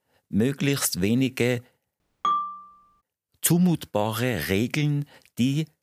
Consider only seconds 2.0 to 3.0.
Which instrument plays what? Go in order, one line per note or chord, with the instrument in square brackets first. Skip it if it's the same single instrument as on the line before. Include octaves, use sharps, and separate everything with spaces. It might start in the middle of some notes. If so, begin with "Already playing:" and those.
[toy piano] D6